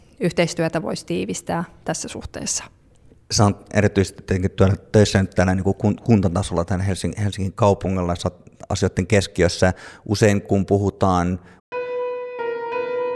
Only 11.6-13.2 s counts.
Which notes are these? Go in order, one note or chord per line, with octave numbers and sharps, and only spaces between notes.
B4
A#4
B4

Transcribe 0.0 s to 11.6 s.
yhteistyötä voisi tiivistää tässä suhteessa sä on erityisesti tietenkin töissä nyt täällä niin kuntatasolla tämän Helsingin, Helsingin kaupungilla, sä asioiden keskiössä. Usein kun puhutaan